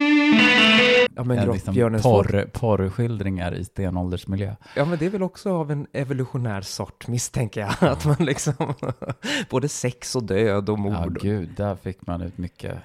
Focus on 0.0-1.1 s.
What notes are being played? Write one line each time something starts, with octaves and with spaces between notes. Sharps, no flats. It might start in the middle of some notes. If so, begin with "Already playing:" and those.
Already playing: D4
A3
B3
A3
B3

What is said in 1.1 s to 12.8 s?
Ja men en liksom porr, porrskildringar i stenåldersmiljö. Ja men det är väl också av en evolutionär sort misstänker jag. Att man liksom, både sex och död och Ja, mord. gud, där fick man ut mycket.